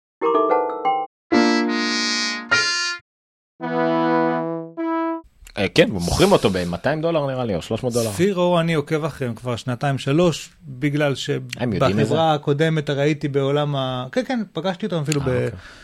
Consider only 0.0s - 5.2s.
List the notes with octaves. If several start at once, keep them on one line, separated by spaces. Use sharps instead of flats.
E4 G4 A#4 A#5 C6 D6
D#4 A4 E5 D6
G#4 B4 C5 F#5 A5
E6
G#4 G5 C6
A#3 D4 E4 F4
G#3
F4 F6 A#6 D7
E3 B3 E4
E4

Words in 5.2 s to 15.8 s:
אה, כן, ומוכרים אותו ב-200 דולר נראה לי, או 300 דולר. ספירו אני עוקב אחריהם כבר שנתיים שלוש בגלל? שבחברה הקודמת הרי הייתי בעולם ה... כן כן פגשתי אותם אפילו אה, אוקיי.